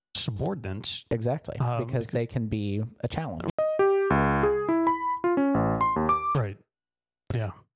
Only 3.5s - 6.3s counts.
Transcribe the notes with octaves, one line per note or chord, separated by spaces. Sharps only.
D#5
G4
C#2
G#4
E4
B5
F4
C#4
A1
C6
D#2
D6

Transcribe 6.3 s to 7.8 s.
Right. Yeah.